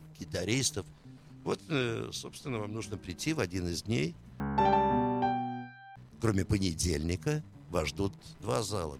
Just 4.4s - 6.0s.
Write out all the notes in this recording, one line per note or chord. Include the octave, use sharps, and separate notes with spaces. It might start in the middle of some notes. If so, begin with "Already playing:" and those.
Already playing: C#2
G3 A5
G5
A5
B2
G5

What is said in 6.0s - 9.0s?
кроме понедельника, вас ждут два зала.